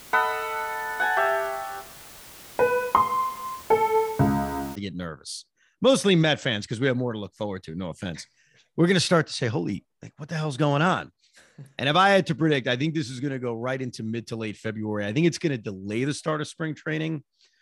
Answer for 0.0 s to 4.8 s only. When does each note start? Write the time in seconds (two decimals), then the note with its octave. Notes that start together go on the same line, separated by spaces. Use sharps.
0.13 A4 D#5 F#5 B5
1.00 F#5 G#5 A5
1.17 G4 C#5 E5
2.59 B4
2.95 C6
3.70 A4
4.19 C#2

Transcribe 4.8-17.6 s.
to get nervous. Mostly Met fans because we have more to look forward to. No offense. We're gonna start to say, "Holy, like, what the hell's going on?" And if I had to predict, I think this is going to go right into mid to late February. I think it's going to delay the start of spring training,